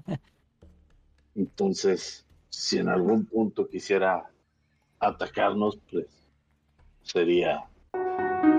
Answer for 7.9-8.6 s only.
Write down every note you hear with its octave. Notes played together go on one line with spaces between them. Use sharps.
F#4
F#4
D#4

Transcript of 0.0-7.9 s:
Entonces, si en algún punto quisiera atacarnos, pues sería